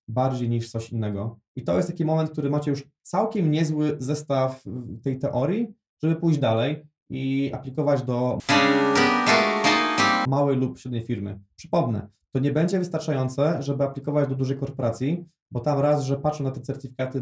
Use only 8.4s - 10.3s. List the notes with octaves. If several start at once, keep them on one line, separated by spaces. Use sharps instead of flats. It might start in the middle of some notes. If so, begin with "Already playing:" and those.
C#3 G3 G#3 D4
B3 G4 A#4
G#3 A3 F4 F#4 A#4
A#3 D#4 G#5 A5 C6
G3 C4 G4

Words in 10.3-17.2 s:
małej lub średniej firmy. Przypomnę, to nie będzie wystarczające, żeby aplikować do dużej korporacji, bo tam raz, że patrzą na te certyfikaty,